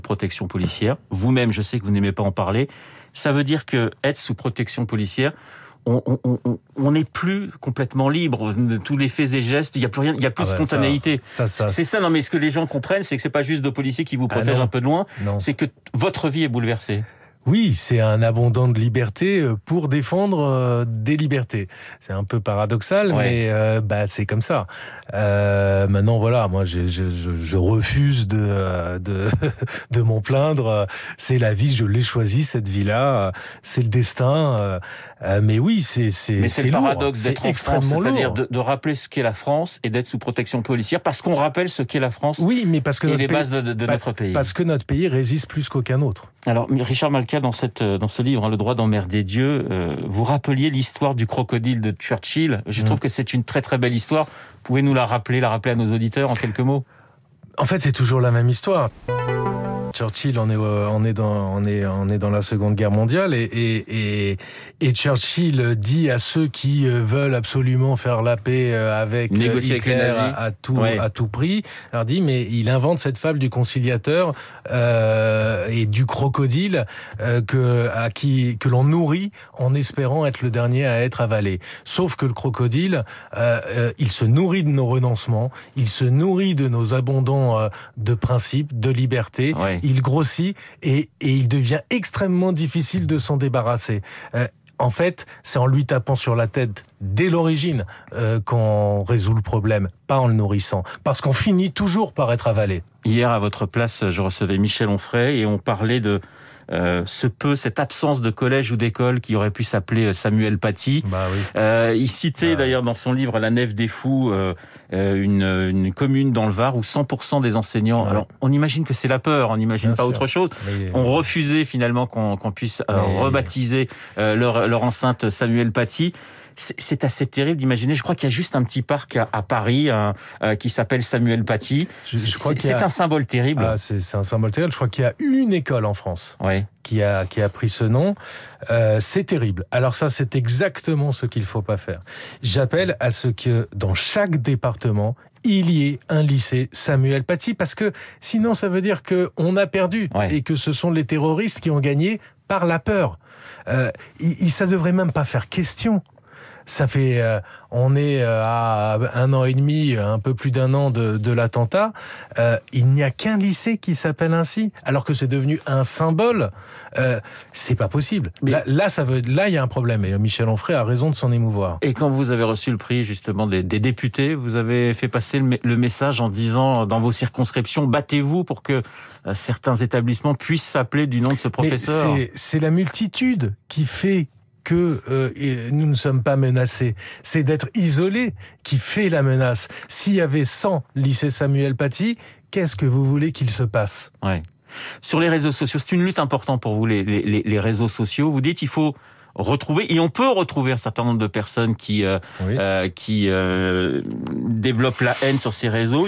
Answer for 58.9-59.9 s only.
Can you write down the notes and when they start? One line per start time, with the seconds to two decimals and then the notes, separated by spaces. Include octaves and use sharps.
59.08 B2 B4
59.19 A4
59.27 B2 G4 B4
59.46 G3
59.65 G3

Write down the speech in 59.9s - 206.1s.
Churchill, on est, euh, on est dans, on est, on est dans la Seconde Guerre mondiale et, et, et, et Churchill dit à ceux qui euh, veulent absolument faire la paix euh, avec Négocier Hitler avec les nazis. à, tout, à tout prix, leur dit mais il invente cette fable du conciliateur euh, et du crocodile euh, que à qui que l'on nourrit en espérant être le dernier à être avalé. Sauf que le crocodile, euh, il se nourrit de nos renoncements, il se nourrit de nos abondants de principes de liberté. Il grossit et, et, il devient extrêmement difficile de s'en débarrasser. Euh, en fait, c'est en lui tapant sur la tête dès l'origine euh, qu'on résout le problème, pas en le nourrissant. Parce qu'on finit toujours par être avalé. Hier, à votre place, je recevais Michel Onfray et on parlait de euh, ce peu, cette absence de collège ou d'école qui aurait pu s'appeler Samuel Paty. Bah oui. euh, il citait bah d'ailleurs dans son livre La Nef des Fous euh, une, une, commune dans le Var où 100% des enseignants. Ouais. Alors on imagine que c'est la peur, on n'imagine pas sûr. autre chose. Mais... On refusait finalement qu'on qu puisse Mais... rebaptiser leur, leur enceinte Samuel Paty c'est assez terrible d'imaginer. Je crois qu'il y a juste un petit parc à, à Paris euh, euh, qui s'appelle Samuel Paty. C'est un symbole terrible. Ah, c'est un symbole terrible. Je crois qu'il y a une école en France ouais. qui, a, qui a pris ce nom. Euh, c'est terrible. Alors ça, c'est exactement ce qu'il faut pas faire. J'appelle à ce que dans chaque département, il y ait un lycée Samuel Paty parce que sinon ça veut dire que on a perdu ouais. et que ce sont les terroristes qui ont gagné par la peur. Euh, ça devrait même pas faire question ça fait, euh, on est euh, à un an et demi, un peu plus d'un an de, de l'attentat. Euh, il n'y a qu'un lycée qui s'appelle ainsi, alors que c'est devenu un symbole. Euh, c'est pas possible. Mais là, là, ça veut, là, il y a un problème. Et Michel Onfray a raison de s'en émouvoir. Et quand vous avez reçu le prix justement des, des députés, vous avez fait passer le, le, message en disant dans vos circonscriptions, battez-vous pour que euh, certains établissements puissent s'appeler du nom de ce professeur. C'est la multitude qui fait que euh, nous ne sommes pas menacés. C'est d'être isolé qui fait la menace. S'il y avait 100 lycées Samuel Paty, qu'est-ce que vous voulez qu'il se passe ouais. Sur les réseaux sociaux, c'est une lutte importante pour vous, les, les, les réseaux sociaux. Vous dites il faut retrouver et on peut retrouver un certain nombre de personnes qui euh, oui. euh, qui euh, développent la haine sur ces réseaux.